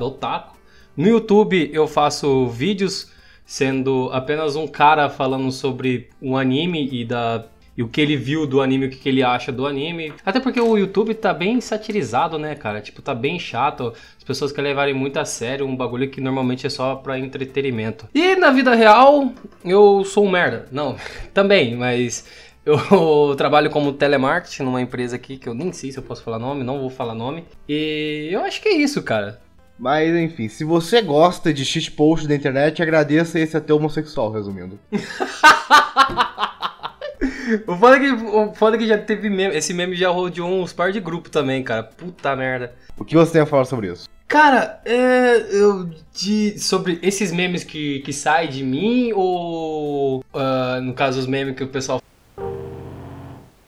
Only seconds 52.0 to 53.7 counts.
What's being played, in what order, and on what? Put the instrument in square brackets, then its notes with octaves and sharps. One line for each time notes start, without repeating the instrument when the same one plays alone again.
[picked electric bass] F#1 B1 [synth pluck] G4 A#4